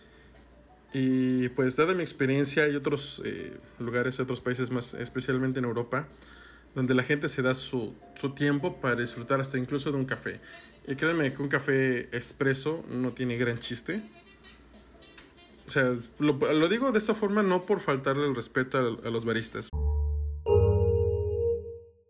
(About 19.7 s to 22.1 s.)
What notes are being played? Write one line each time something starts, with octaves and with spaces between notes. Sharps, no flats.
D2
E2 G2 G#4 A#4